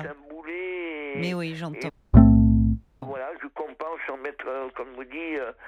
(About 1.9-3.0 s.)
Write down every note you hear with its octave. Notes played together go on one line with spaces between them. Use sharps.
B1 A2 A3 C4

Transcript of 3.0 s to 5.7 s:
voilà, je compense en mettre, euh, comme vous dit, euh,